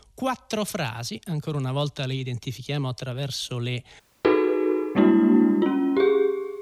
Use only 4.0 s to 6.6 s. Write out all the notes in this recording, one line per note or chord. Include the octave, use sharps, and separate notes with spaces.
D#4 F4 F#4 G#4 A4 B4
G3 G#3 A#3 D4 E4 F#4
C#4 F4
G4 G#4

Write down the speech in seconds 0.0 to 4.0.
quattro frasi, ancora una volta le identifichiamo attraverso le